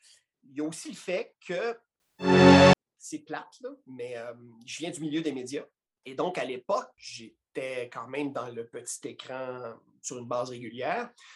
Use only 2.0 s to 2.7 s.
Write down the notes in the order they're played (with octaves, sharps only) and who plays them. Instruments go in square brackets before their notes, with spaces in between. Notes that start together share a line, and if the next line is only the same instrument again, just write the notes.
[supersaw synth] F#2 C#3 F#3 C#4 A5